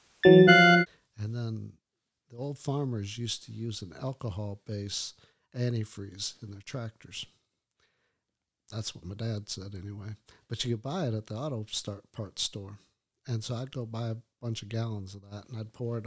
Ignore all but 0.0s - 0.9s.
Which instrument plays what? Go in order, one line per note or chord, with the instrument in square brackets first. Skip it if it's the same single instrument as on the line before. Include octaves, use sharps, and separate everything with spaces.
[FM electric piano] E3 F#3 A6
[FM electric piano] F3 [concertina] F5 F#6